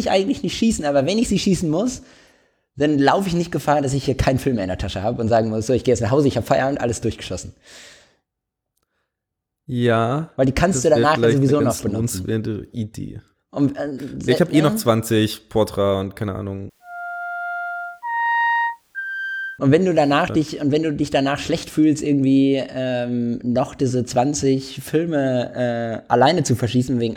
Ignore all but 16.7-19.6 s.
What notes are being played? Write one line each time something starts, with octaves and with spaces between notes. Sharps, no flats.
F5
A#5
G6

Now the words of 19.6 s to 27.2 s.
Und wenn du danach dich, und wenn du dich danach schlecht fühlst, irgendwie ähm, noch diese 20 Filme äh, alleine zu verschießen wegen